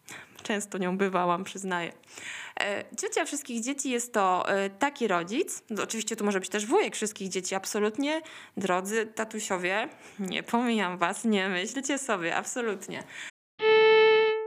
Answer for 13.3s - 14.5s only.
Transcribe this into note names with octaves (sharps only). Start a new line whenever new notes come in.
A4